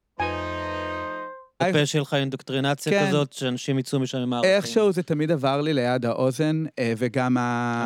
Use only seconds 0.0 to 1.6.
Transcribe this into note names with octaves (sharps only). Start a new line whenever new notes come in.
F2 F3 A3 D#4 F4 B4 C5 G#5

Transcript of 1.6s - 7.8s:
אתה מצפה שיהיה לך אינדוקטרינציה כן. כזאת, שאנשים יצאו משם עם הערכים. איכשהו זה תמיד עבר לי ליד האוזן, אה, וגם ה...